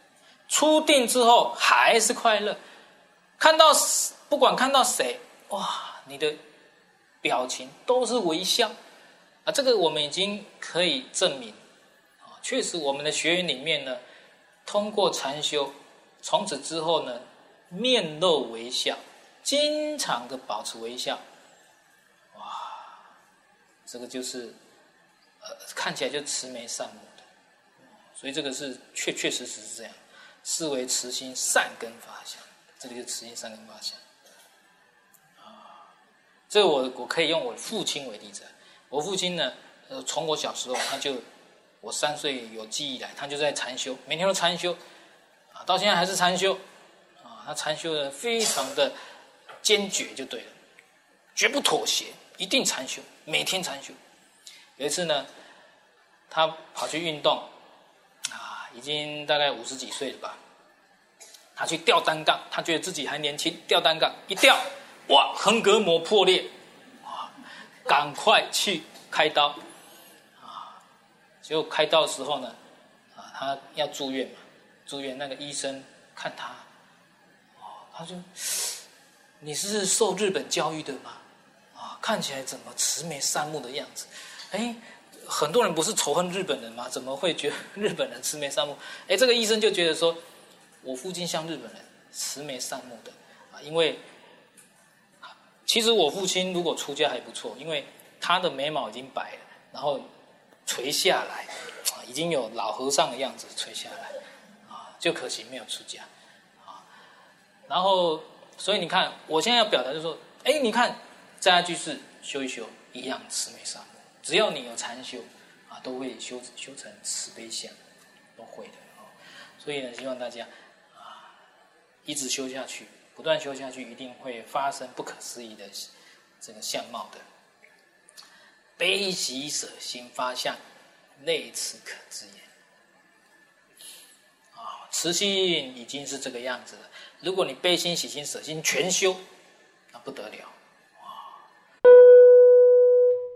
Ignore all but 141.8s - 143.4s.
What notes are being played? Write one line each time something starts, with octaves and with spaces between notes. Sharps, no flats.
B4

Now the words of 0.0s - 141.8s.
出定之后还是快乐，看到不管看到谁，哇，你的表情都是微笑，啊，这个我们已经可以证明。啊。确实，我们的学员里面呢，通过禅修，从此之后呢，面露微笑，经常的保持微笑，哇，这个就是，看起来就慈眉善目的，所以这个是确确实实是这样，是为慈心善根发相，这个就慈心善根发相，啊，这个我我可以用我父亲为例子，我父亲呢，呃，从我小时候他就。我三岁有记忆来，他就在禅修，每天都禅修，啊，到现在还是禅修，啊，他禅修的非常的坚决，就对了，绝不妥协，一定禅修，每天禅修。有一次呢，他跑去运动，啊，已经大概五十几岁了吧，他去吊单杠，他觉得自己还年轻，吊单杠一吊，哇，横膈膜破裂，啊，赶快去开刀。啊，结果开刀的时候呢，啊，他要住院嘛，住院那个医生看他，哦，他说：“你是受日本教育的吗？啊，看起来怎么慈眉善目的样子？哎，很多人不是仇恨日本人吗？怎么会觉得 日本人慈眉善目？哎，这个医生就觉得说，我父亲像日本人，慈眉善目的啊，因为其实我父亲如果出家还不错，因为他的眉毛已经白了，然后。垂下来，啊，已经有老和尚的样子垂下来，啊，就可惜没有出家，啊，然后，所以你看，我现在要表达就是说，哎，你看，在家居士修一修，一样慈眉善目，只要你有禅修，啊，都会修修成慈悲相，都会的，啊，所以呢，希望大家，啊，一直修下去，不断修下去，一定会发生不可思议的这个相貌的。悲喜舍心发相，内此可知也。啊，慈心已经是这个样子了。如果你悲心、喜心、舍心全修，那不得了，哇！